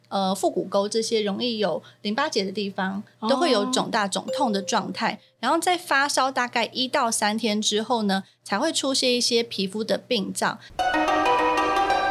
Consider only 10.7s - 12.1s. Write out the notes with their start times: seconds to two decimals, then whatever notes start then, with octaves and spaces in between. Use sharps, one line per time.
10.79 F#5
10.94 D#4
11.08 G4
11.25 B4
11.39 D#4
11.57 G4
11.76 G4
11.90 G5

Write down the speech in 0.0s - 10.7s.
呃，腹股沟这些容易有淋巴结的地方，都会有肿大、肿痛的状态。Oh. 然后在发烧大概一到三天之后呢，才会出现一些皮肤的病灶。